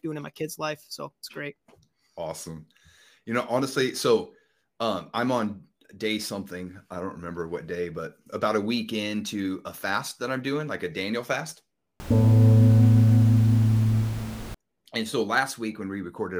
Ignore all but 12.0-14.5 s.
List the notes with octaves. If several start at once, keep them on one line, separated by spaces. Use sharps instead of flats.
A2 B3